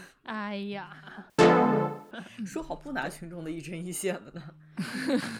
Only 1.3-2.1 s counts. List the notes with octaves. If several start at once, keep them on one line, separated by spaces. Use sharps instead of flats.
D3 F3 G#3 B3 A4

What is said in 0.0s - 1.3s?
哎呀，